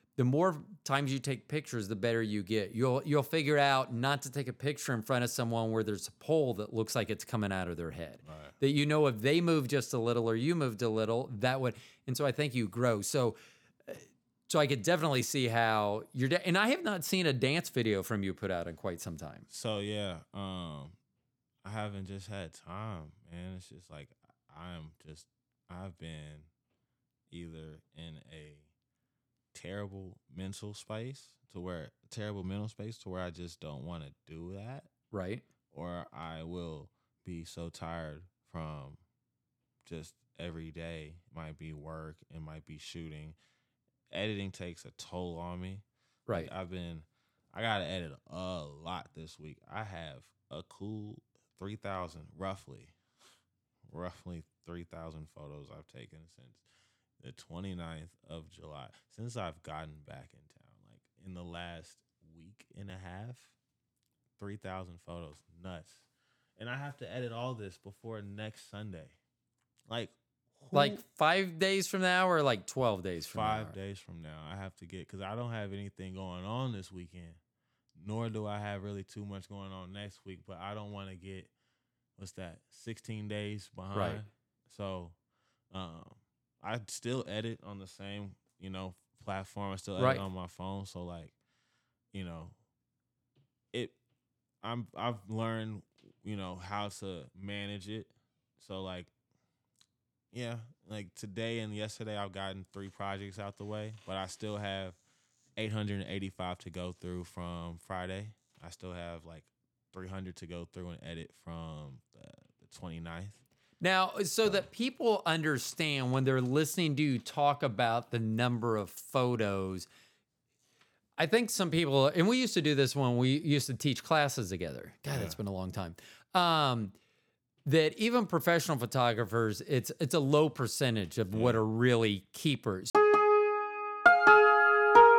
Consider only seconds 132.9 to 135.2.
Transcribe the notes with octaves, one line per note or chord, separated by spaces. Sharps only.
G#4
G#4
F5
G#4
A#4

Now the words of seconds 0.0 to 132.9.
the more times you take pictures, the better you get. You'll you'll figure out not to take a picture in front of someone where there's a pole that looks like it's coming out of their head. That you know if they move just a little or you moved a little, that would. And so I think you grow. So so I could definitely see how you're. Da- and I have not seen a dance video from you put out in quite some time. So yeah, um, I haven't just had time, man. It's just like I'm just I've been either in a terrible mental space to where terrible mental space to where I just don't want to do that, Right. or I will be so tired from just every day. It might be work, it might be shooting. Editing takes a toll on me. Right. Like, I've been, I gotta edit a lot this week. I have a cool three thousand, roughly, roughly three thousand photos I've taken since the 29th of July. Since I've gotten back in town, like in the last week and a half, three thousand photos, nuts. And I have to edit all this before next Sunday. Like, who- like five days from now or like 12 days from five now? days from now i have to get because i don't have anything going on this weekend nor do i have really too much going on next week but i don't want to get what's that 16 days behind Right. so um i still edit on the same you know platform i still edit Right. on my phone so like you know it i'm i've learned you know how to manage it so like yeah, like today and yesterday, I've gotten three projects out the way, but I still have 885 to go through from Friday. I still have like 300 to go through and edit from the, the 29th. Now, so that people understand when they're listening to you talk about the number of photos, I think some people, and we used to do this when we used to teach classes together. God, it's been a long time. Um, that even professional photographers, it's it's a low percentage of what are really keepers.